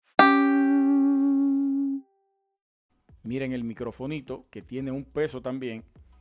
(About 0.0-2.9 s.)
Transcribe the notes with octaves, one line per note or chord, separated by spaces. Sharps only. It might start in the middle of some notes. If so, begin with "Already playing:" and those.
C#4 G4